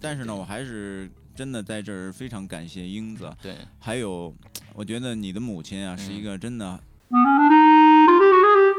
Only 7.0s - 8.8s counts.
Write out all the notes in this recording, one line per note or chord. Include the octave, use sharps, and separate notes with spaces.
B3
C#4
D4
D#4
F4
G4
F#4
G#4
G4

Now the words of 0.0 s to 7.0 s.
但是呢，我还是真的在这儿非常感谢英子，对，还有我觉得你的母亲啊是一个真的